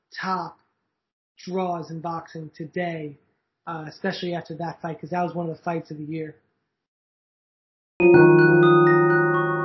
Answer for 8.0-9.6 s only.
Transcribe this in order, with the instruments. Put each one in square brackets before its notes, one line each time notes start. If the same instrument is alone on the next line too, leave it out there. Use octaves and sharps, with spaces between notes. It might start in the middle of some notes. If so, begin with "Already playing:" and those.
Already playing: [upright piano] F3 F#3 [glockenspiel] D#7
[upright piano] D#3 [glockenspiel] F#6
[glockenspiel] F#6
[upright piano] F3
[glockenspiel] D#6
A#6
F#6
C#6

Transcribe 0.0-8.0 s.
top draws in boxing today, uh, especially after that fight, because that was one of the fights of the year.